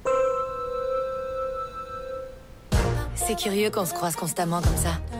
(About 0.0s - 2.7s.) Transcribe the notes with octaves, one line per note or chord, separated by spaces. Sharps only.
B4 C5 E6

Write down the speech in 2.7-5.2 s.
C'est curieux qu'on se croise constamment comme ça.